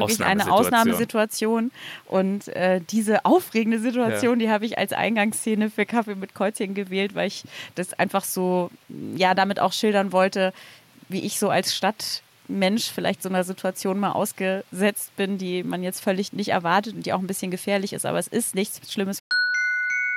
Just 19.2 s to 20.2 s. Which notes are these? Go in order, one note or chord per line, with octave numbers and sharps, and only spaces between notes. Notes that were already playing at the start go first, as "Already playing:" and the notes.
F#6
C7
C#7